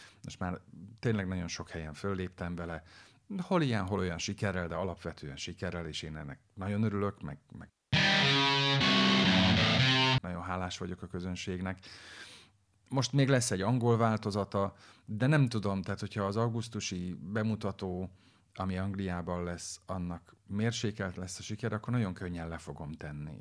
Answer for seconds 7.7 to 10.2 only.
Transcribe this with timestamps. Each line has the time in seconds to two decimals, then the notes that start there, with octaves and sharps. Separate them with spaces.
7.94 D#3 G3
8.22 C#3
8.80 C2 F#4
9.24 F#2 A2
9.56 E2 A2
9.78 C3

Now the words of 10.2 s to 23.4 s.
nagyon hálás vagyok a közönségnek. Most még lesz egy angol változata, de nem tudom, tehát hogyha az augusztusi bemutató, ami Angliában lesz, annak mérsékelt lesz a siker, akkor nagyon könnyen le fogom tenni.